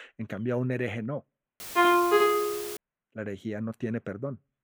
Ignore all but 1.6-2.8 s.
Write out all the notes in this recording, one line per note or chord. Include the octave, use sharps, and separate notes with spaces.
F4
G#4